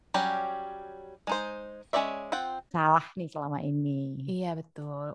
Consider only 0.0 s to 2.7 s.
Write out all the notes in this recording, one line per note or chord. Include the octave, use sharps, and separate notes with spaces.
F#3 G3 C#4 G4
G#3 D#4 C5
G#3 C#4 C#5 D5 E5
C4 F4 F#5 G5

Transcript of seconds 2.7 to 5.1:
salah nih selama ini. Iya betul.